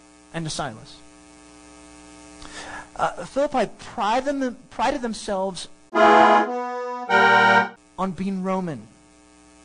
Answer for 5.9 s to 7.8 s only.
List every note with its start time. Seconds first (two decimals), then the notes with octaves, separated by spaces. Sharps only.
5.95 G#3 A3 B3 E4 F4 G#4
6.47 B3
7.09 A#2 G3 A#4 F#5 G5